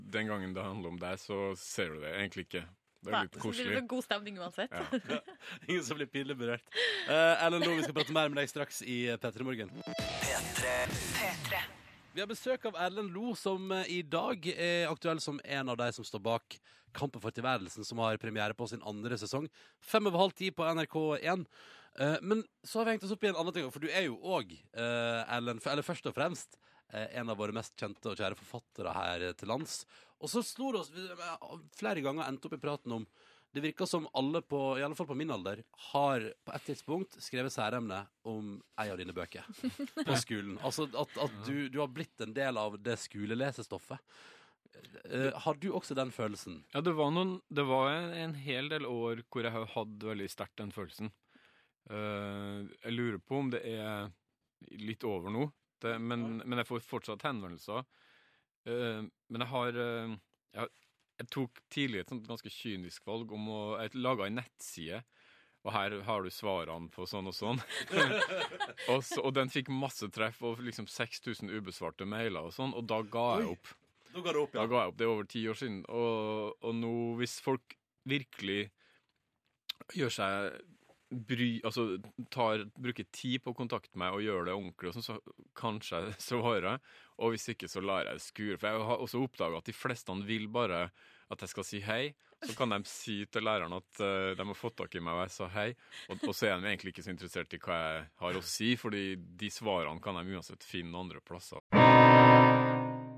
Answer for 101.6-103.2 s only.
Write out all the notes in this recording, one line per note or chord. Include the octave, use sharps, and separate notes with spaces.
B2 D3 C4 D#4